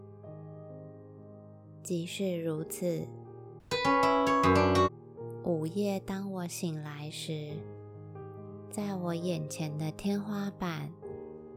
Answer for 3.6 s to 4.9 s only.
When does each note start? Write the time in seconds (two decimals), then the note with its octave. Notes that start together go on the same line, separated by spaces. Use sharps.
3.71 B4
3.85 C#4
4.03 E4
4.27 C#5
4.43 F#2
4.55 D4
4.75 F#4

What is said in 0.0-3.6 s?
即使如此，